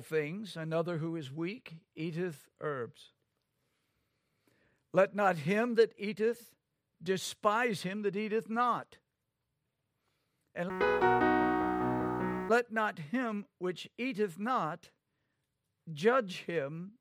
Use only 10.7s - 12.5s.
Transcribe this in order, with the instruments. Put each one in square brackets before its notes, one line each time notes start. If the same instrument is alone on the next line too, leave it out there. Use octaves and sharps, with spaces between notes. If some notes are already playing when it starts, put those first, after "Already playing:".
Already playing: [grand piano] F#3
B1 G#4 B4
B2 F#4 A#4
B1 D#4 F#4
F#3
B1
B2
B1
F#3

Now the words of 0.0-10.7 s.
things, another who is weak eateth herbs. Let not him that eateth despise him that eateth not, and